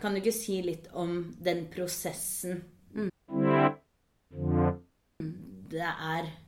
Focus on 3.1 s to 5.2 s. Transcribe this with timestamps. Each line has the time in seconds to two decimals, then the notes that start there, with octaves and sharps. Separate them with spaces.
3.30 D3 G3 C4 E4
4.33 F2 D3 F3